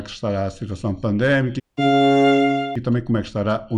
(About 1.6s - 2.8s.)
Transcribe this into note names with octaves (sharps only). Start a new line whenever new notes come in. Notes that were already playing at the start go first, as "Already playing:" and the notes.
C#3 F5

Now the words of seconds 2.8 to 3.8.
e também como é que estará o